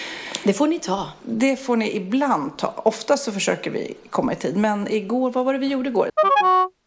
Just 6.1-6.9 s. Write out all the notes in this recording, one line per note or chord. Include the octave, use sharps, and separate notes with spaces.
D#5
G4
C#5
G#5
F#4